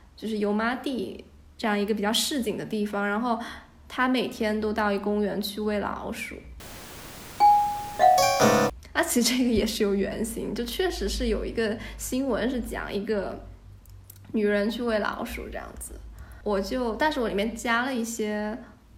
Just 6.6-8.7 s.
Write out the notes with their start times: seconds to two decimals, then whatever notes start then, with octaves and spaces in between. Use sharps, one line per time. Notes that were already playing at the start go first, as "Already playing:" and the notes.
7.40 G#5
7.99 D#5 F5 F#5
8.18 C#5 G5
8.40 C#2 G#2 A3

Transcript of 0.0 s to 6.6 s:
就是油麻地这样一个比较市井的地方，然后她每天都到一公园去喂老鼠。